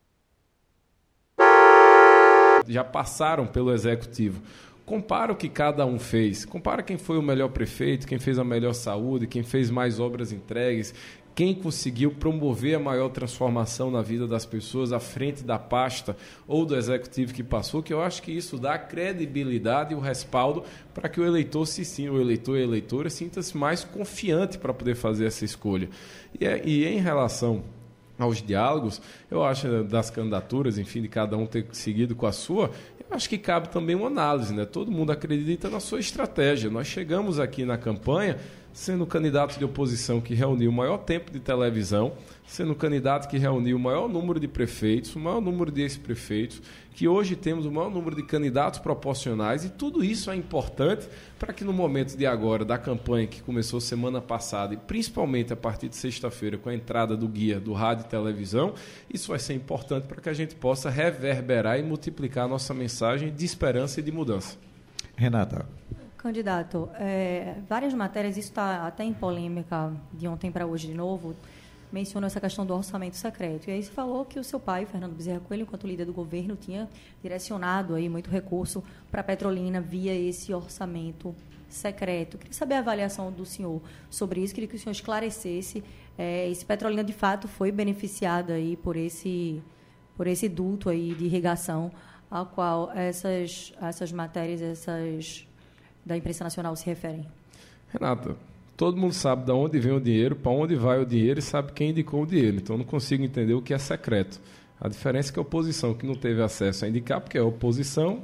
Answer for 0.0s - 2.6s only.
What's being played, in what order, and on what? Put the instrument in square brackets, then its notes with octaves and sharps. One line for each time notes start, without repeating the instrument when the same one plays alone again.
[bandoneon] F4 G4 A4 A#4 C#5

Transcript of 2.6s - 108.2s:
já passaram pelo executivo compara o que cada um fez. Compara quem foi o melhor prefeito, quem fez a melhor saúde, quem fez mais obras entregues, quem conseguiu promover a maior transformação na vida das pessoas à frente da pasta ou do executivo que passou, que eu acho que isso dá credibilidade e o respaldo para que o eleitor se sim, o eleitor e a eleitora sinta-se mais confiante para poder fazer essa escolha. E, é, e em relação aos diálogos, eu acho das candidaturas, enfim, de cada um ter seguido com a sua, eu acho que cabe também uma análise, né? Todo mundo acredita na sua estratégia. Nós chegamos aqui na campanha sendo o candidato de oposição que reuniu o maior tempo de televisão, sendo o candidato que reuniu o maior número de prefeitos, o maior número de ex-prefeitos, que hoje temos o maior número de candidatos proporcionais, e tudo isso é importante para que no momento de agora, da campanha que começou semana passada, e principalmente a partir de sexta-feira, com a entrada do guia do rádio e televisão, isso vai ser importante para que a gente possa reverberar e multiplicar a nossa mensagem de esperança e de mudança. Renata. Candidato, é, várias matérias, isso está até em polêmica de ontem para hoje de novo, mencionam essa questão do orçamento secreto. E aí você falou que o seu pai, Fernando Bezerra Coelho, enquanto líder do governo, tinha direcionado aí muito recurso para a Petrolina via esse orçamento secreto. Queria saber a avaliação do senhor sobre isso, queria que o senhor esclarecesse é, se Petrolina de fato foi beneficiada aí por esse, por esse duto aí de irrigação ao qual essas, essas matérias, essas da imprensa nacional se referem? Renata, todo mundo sabe de onde vem o dinheiro, para onde vai o dinheiro e sabe quem indicou o dinheiro. Então não consigo entender o que é secreto. A diferença é que a oposição que não teve acesso a indicar, porque é oposição,